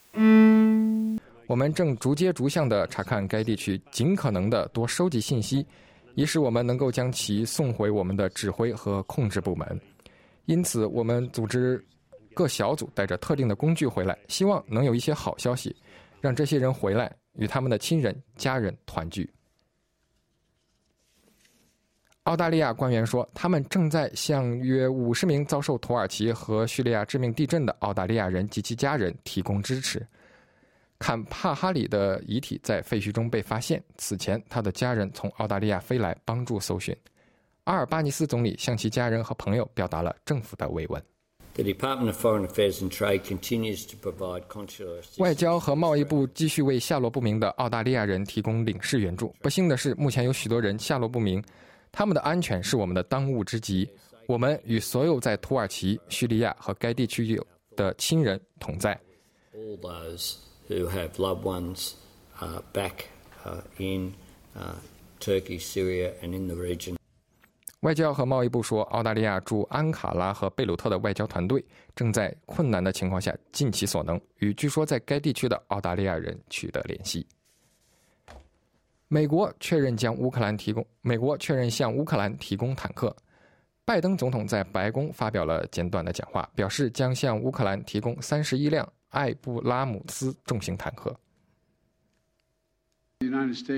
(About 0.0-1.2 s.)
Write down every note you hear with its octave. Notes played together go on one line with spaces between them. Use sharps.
A3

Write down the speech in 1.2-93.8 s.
我们正逐街逐巷地查看该地区，尽可能地多收集信息。以使我们能够将其送回我们的指挥和控制部门，因此我们组织各小组带着特定的工具回来，希望能有一些好消息，让这些人回来与他们的亲人、家人团聚。澳大利亚官员说，他们正在向约五十名遭受土耳其和叙利亚致命地震的澳大利亚人及其家人提供支持。坎帕哈里的遗体在废墟中被发现。此前，他的家人从澳大利亚飞来帮助搜寻。阿尔巴尼斯总理向其家人和朋友表达了政府的慰问。外交和贸易部继续为下落不明的澳大利亚人提供领事援助。不幸的是，目前有许多人下落不明，他们的安全是我们的当务之急。我们与所有在土耳其、叙利亚和该地区有的亲人同在。Who have loved ones back in Turkey, Syria, and in the region. 外交和贸易部说，澳大利亚驻安卡拉和贝鲁特的外交团队正在困难的情况下尽其所能，与据说在该地区的澳大利亚人取得联系。美国确认将乌克兰提供，美国确认向乌克兰提供坦克。拜登总统在白宫发表了简短的讲话，表示将向乌克兰提供三十一辆。艾布拉姆斯重型坦克。